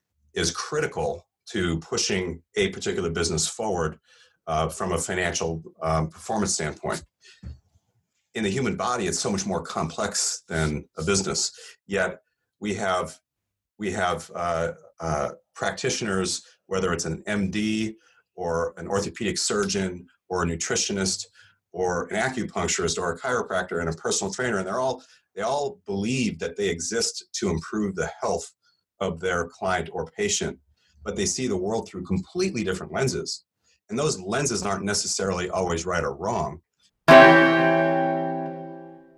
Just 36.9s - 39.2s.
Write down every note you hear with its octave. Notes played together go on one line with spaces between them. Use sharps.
E3 C4 G4 C#5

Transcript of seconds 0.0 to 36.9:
is critical to pushing a particular business forward uh, from a financial um, performance standpoint. In the human body, it's so much more complex than a business. Yet we have we have uh, uh, practitioners, whether it's an MD or an orthopedic surgeon or a nutritionist or an acupuncturist or a chiropractor and a personal trainer and they're all they all believe that they exist to improve the health of their client or patient but they see the world through completely different lenses. And those lenses aren't necessarily always right or wrong.